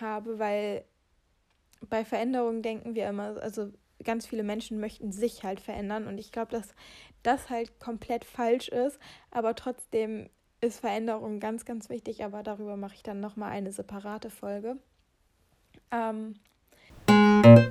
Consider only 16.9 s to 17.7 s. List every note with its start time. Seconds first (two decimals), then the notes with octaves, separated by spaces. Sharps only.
17.08 G#3
17.43 A#2
17.56 C5